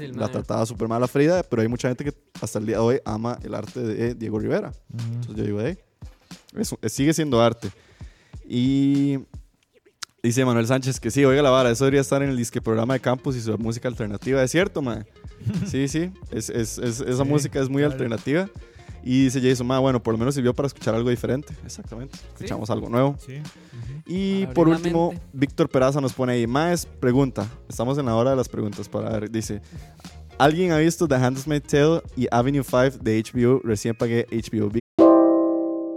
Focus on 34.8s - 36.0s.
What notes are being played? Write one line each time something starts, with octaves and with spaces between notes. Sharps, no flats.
E4 G4 C5 D5 D#5